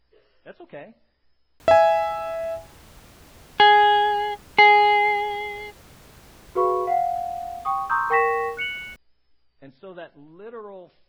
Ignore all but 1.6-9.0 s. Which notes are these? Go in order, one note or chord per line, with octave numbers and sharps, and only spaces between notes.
E5 G#5
G#4
G#4
F#4 G#4 B4 F5 B5 C#6
F5 F#5
G5 C#6 D#6
A#5 C6 C#6 D#6 E6 G6
A#4 G5 C#6 A#6 B6 E7
F#6 C#7 F7 F#7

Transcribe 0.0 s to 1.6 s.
that's okay.